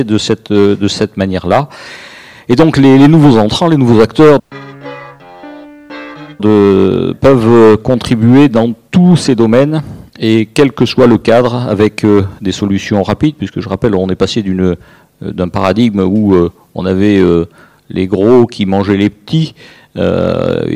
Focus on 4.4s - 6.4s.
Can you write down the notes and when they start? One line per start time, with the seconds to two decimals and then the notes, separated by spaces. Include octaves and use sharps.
4.52 C#3 G3
4.81 A#2 C#4 B4
5.20 F2
5.43 D4
5.90 A#2 A3 D4 C5
6.16 D3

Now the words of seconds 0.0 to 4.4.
de cette manière-là. Et donc les, nouveaux entrants, les nouveaux acteurs